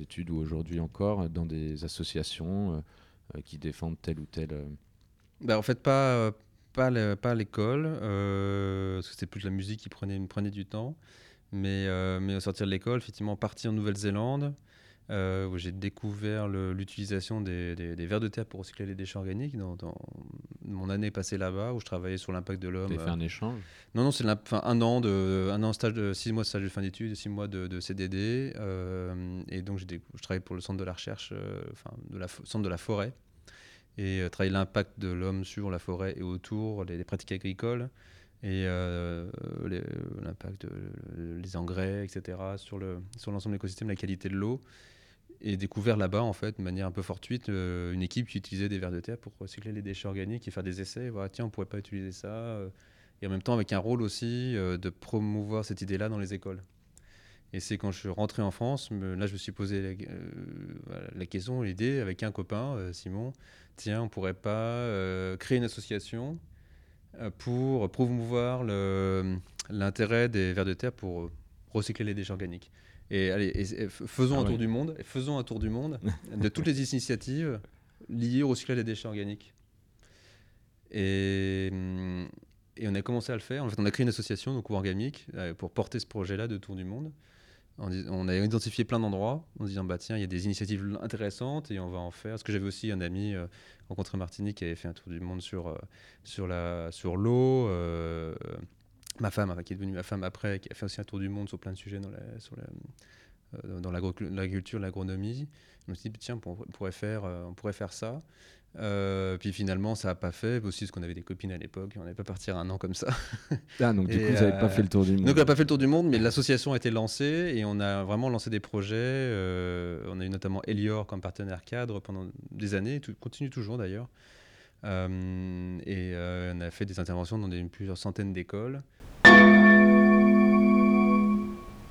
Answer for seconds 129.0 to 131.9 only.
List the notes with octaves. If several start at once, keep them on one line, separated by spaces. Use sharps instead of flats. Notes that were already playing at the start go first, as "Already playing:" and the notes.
G#3 B3 F4 G#4 E5 C#6 A6 D7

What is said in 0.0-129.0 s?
études ou aujourd'hui encore, dans des associations qui défendent telle ou telle... Bah, en fait, pas, pas, à l'école, euh, parce que c'était plus la musique qui prenait, me prenait du temps. Mais, euh, mais au sortir de l'école, effectivement, parti en Nouvelle-Zélande, euh, où j'ai découvert l'utilisation des, des, vers de terre pour recycler les déchets organiques dans, mon année passée là-bas, où je travaillais sur l'impact de l'homme. Tu fait un échange? Non, non, c'est un an de un an stage de six mois de stage de fin d'études, six mois de, CDD, et donc je travaillais pour le centre de la recherche, enfin de la centre de la forêt et euh, travailler l'impact de l'homme sur la forêt et autour, les, pratiques agricoles et euh, l'impact des engrais, etc., sur l'ensemble de l'écosystème, la qualité de l'eau. Et découvert là-bas, en fait, de manière un peu fortuite, euh, une équipe qui utilisait des vers de terre pour recycler les déchets organiques et faire des essais. Voilà, tiens, on pourrait pas utiliser ça. et en même temps, avec un rôle aussi de promouvoir cette idée-là dans les écoles. Et c'est quand je suis rentré en France, là je me suis posé la, euh, question, l'idée avec un copain, euh, Simon, tiens, on pourrait pas euh, créer une association pour promouvoir l'intérêt des vers de terre pour recycler les déchets organiques. Et allez, faisons ah un tour du monde, et faisons un tour du monde de toutes les initiatives liées au recyclage des déchets organiques. Et, et, on a commencé à le faire. En fait, on a créé une association, donc Wargamic, pour porter ce projet-là de tour du monde. On, a identifié plein d'endroits en disant bah tiens il y a des initiatives intéressantes et on va en faire. Parce que j'avais aussi un ami euh, rencontré Martinique qui avait fait un tour du monde sur euh, l'eau. Euh, ma femme, qui est devenue ma femme après, qui a fait aussi un tour du monde sur plein de sujets dans dans l'agriculture, l'agronomie. Je me suis dit, tiens, on pourrait faire, on pourrait faire ça. Euh, puis finalement, ça n'a pas fait. Aussi, parce qu'on avait des copines à l'époque, on n'allait pas partir un an comme ça. Ah, donc du coup, vous n'avez pas fait le tour du monde. Donc, on n'a pas fait le tour du monde, mais l'association a été lancée et on a vraiment lancé des projets. Euh, on a eu notamment Elior comme partenaire cadre pendant des années, tout, continue toujours d'ailleurs. Euh, et on a fait des interventions dans des, plusieurs centaines d'écoles.